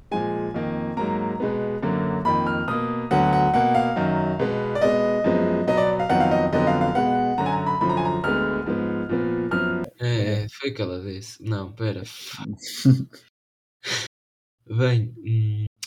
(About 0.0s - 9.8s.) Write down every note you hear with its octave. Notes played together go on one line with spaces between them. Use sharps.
A#2 F3 G#3 G#5
F2 D#3 A#3
G#2 F#3 A#3 A#5
B2 G#3 B3
F#2 D3 F#3 A#3
F2 D#3 A#3 B5
F6
B2 A#3 D#6
D2 D3 F#3 B3 F#5
F#5
B2 A#3 F#5
F5
F#2 D#3 F#3
B2 G#3 B3
D5
B2 G#3 B3 D#5
F#2 F3 G#3 B3
B2 F#3 B3 D#5
D5
F5
F2 D#3 F#3 B3 F#5
F5
D#5
F2 D3 F#3 B3 D#5
F5
F5
B2 G#3 B3 F#5
F#2 D3 F#3 A#5
G#5
A#5
B5
F#2 D3 F3 B5
A#5
G#5
A#5
D2 D3 G#3 B3 F6
G#2 F3 B3
A#2 F3 B3
F#2 F3 B3 F6